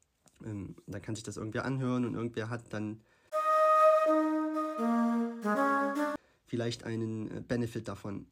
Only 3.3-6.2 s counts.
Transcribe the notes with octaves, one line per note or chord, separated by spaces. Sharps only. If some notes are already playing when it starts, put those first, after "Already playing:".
D#5
D#4
D#5
A#3
G#3
C#4
D4